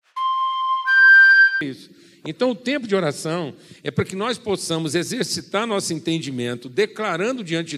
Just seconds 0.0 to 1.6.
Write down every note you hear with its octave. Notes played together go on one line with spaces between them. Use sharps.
C6
G6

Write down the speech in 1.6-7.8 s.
isso. Então, o tempo de oração é para que nós possamos exercitar nosso entendimento, declarando diante de